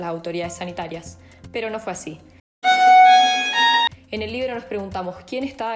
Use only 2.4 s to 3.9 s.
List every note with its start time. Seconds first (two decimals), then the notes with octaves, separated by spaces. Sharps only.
2.65 F#5
3.06 G#5
3.55 A#5